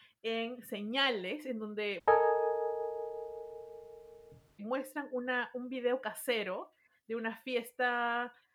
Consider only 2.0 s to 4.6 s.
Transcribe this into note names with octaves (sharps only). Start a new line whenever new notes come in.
A4 A#4 D#5 G#5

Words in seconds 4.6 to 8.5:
muestran una, un video casero de una fiesta,